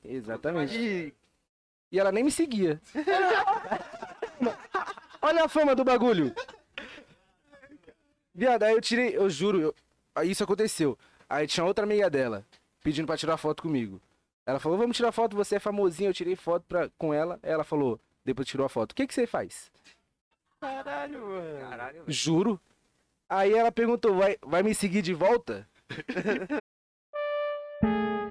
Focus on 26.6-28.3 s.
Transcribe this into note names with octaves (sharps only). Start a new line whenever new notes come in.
D5
A3 G#4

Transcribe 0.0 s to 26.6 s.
Exatamente. E ela nem me seguia. Olha a fama do bagulho. Viado, aí eu tirei, eu juro, eu- aí isso aconteceu. Aí tinha outra amiga dela pedindo pra tirar foto comigo. Ela falou, vamos tirar foto, você é famosinha. Eu tirei foto pra, com ela. Ela falou, depois tirou a foto, o que, que você faz? Caralho, mano. Caralho, velho. Juro. Aí ela perguntou, vai, vai me seguir de volta?